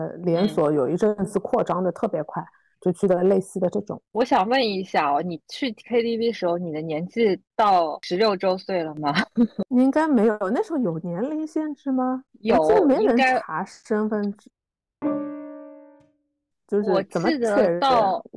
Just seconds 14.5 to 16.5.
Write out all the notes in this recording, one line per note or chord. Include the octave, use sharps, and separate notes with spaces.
D4 D#4 C#5 D6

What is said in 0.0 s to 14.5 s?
连锁有一阵子扩张的特别快。就去的类似的这种，我想问一下哦，你去 KTV 时候，你的年纪到十六周岁了吗？应该没有，那时候有年龄限制吗？有，没人查身份证，